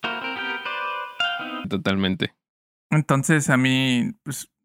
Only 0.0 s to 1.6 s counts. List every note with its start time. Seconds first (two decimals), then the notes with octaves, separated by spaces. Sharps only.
0.04 A#3 E4 F#4 A#4 C5
0.22 C4 A#4
0.36 B3 G4 A#4 G5
0.65 B4 C5 D5
1.20 F5 G5
1.39 B3 C4 D#4 E4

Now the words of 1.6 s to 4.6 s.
totalmente. Entonces a mí, pues